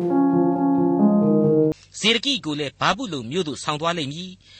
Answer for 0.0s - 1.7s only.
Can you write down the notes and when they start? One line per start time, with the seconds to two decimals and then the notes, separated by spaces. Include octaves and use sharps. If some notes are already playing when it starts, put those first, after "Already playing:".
Already playing: F3
0.10 C#4
0.33 F3
0.55 C#4
0.77 F3
0.99 G#3
1.21 D#3
1.44 D#3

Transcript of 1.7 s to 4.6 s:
ဇေဒကိကိုလည်းဘာဘူးလုံမြို့သို့ဆောင်သွားလိမ့်မည်